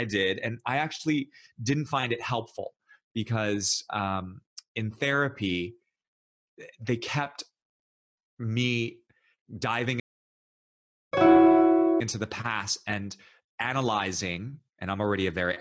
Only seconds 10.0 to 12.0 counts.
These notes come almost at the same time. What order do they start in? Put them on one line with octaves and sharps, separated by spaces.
C#5 F#4 E4